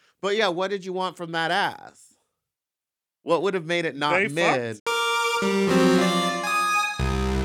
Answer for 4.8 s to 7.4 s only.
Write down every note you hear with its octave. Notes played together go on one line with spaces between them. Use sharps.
A#4 D6
G3
F3 F#3 C4
F4 D5
G#5 D#6
C2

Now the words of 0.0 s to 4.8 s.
But yeah, what did you want from that ass? What would have made it not they mid?